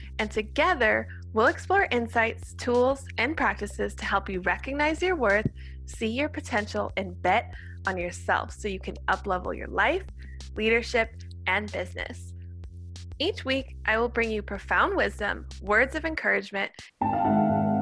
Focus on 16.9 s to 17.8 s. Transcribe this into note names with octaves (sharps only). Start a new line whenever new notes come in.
G#1 G5 A5
F5
G#2 D#3 E5 F#5
G#1